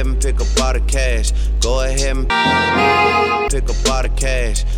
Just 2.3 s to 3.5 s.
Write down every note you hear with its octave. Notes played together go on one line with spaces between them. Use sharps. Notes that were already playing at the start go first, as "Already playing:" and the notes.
Already playing: A#1 G4 A#4
F1
C2 F4 G#4
A#3